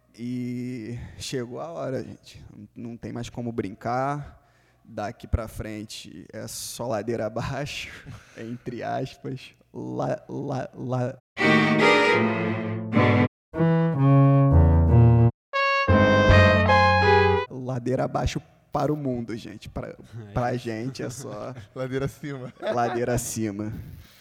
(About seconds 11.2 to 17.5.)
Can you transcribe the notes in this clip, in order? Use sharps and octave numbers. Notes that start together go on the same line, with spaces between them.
A2 D#3 A#3 D#4 F#4 G4
D4 G4 G#4 A#4 B4
A2 F3
G#2 B2 D3
E3
C#3
E2
A#2
C#5
G1 G#2 C4 C5
F#2 A3 D#5
C5 G#5 C6
G4 G#4 B4